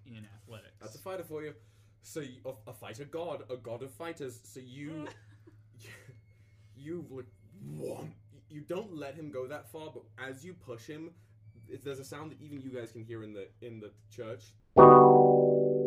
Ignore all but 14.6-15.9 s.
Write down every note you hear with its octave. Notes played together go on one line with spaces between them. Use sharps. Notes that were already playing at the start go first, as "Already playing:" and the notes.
D3 G3 B3 D#4 F#4